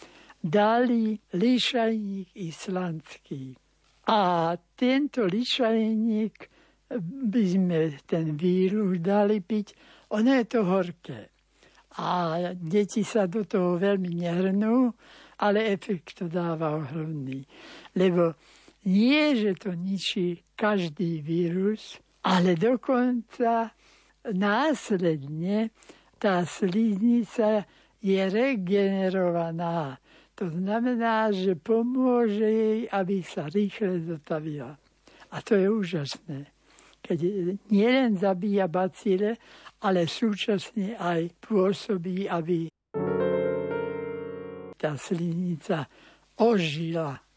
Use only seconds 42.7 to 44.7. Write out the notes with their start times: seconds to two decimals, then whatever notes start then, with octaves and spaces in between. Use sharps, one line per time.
42.94 F#2 D3 F#3 A4
43.07 A#4
43.20 C5
43.33 C5
43.45 A#4
43.71 A#4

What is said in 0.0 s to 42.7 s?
dali lišajník islandský. A tento lišajník by sme ten vírus dali piť, ono je to horké a deti sa do toho veľmi nehrnú, ale efekt to dáva ohromný. Lebo nie, že to ničí každý vírus, ale dokonca následne tá sliznica je regenerovaná. To znamená, že pomôže jej, aby sa rýchle zotavila. A to je úžasné. Keď nielen zabíja bacile, ale súčasne aj pôsobí, aby